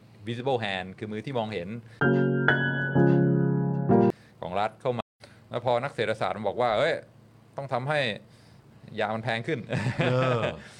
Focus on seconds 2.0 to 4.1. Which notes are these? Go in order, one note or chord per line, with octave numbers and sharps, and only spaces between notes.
C#3 F#3 A#3 F6 G6
F#6 G#6
C#3 F3 G#3
A#2 G3 A#3